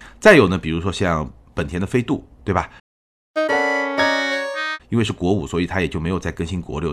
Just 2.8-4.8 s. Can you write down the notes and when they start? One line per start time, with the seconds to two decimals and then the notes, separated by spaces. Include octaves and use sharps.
3.36 D#4
3.49 C#4 A4 A#4 D5 F#5 B5
3.98 F#4 D5 D#5 A#5 G#6
4.31 C#5
4.55 D#4